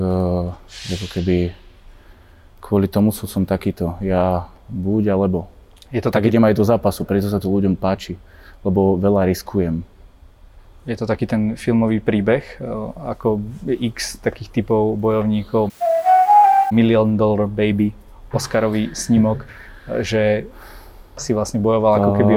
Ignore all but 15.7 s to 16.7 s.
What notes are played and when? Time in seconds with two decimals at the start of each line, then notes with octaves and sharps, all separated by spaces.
15.81 F5
15.86 E5
16.04 F#5
16.27 G#5
16.44 G5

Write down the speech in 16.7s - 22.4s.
Million Dollar Baby, Oscarový snímok, e, že si vlastne bojoval ako keby